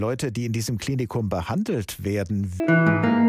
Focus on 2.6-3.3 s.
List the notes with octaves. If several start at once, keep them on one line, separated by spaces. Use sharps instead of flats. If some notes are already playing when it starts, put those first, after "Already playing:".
Already playing: E4
E3
G#2
A#3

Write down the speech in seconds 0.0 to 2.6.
Leute, die in diesem Klinikum behandelt werden.